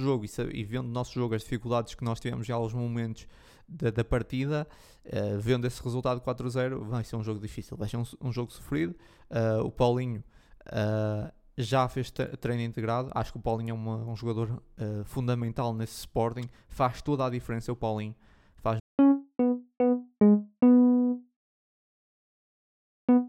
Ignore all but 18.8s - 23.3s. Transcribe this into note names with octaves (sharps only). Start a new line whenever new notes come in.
C#4
B3
B3
G#3
B3
B3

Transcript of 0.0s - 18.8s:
jogo e, e vendo o nosso jogo as dificuldades que nós tivemos em alguns momentos da, da partida, uh, vendo esse resultado 4-0, vai ser um jogo difícil, vai ser um, um jogo sofrido. Uh, o Paulinho já fez treino integrado. Acho que o Paulinho é uma, um jogador fundamental nesse Sporting. Faz toda a diferença o Paulinho. Faz